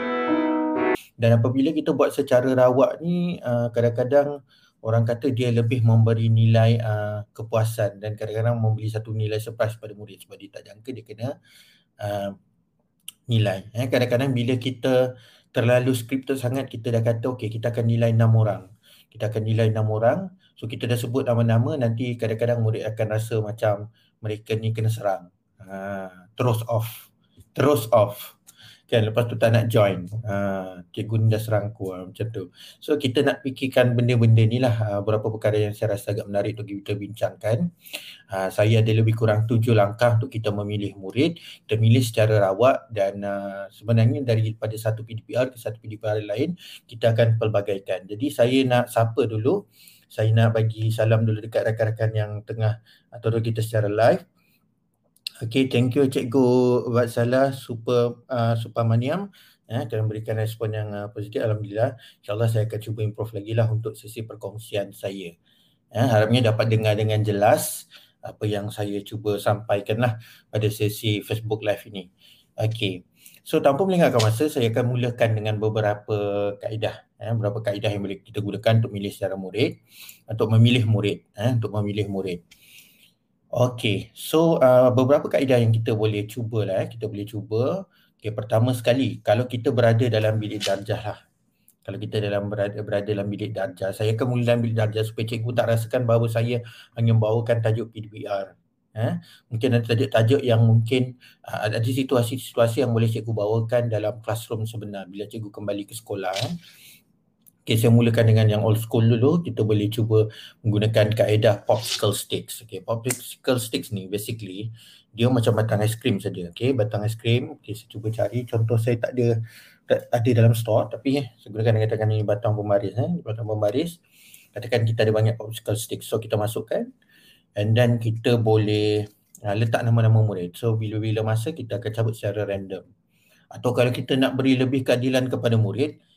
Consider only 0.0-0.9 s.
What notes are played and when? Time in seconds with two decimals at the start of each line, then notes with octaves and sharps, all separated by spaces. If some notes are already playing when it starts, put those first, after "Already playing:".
Already playing: B2 A3 B3 E4
0.28 D#4
0.75 C3 E3 A3 F#4